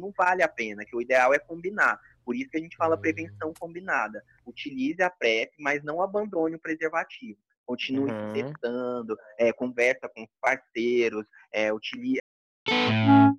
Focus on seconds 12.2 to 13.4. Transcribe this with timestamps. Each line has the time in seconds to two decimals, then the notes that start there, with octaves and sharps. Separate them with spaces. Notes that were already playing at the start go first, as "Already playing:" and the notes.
12.68 B3 A4
12.87 A2
13.05 C#4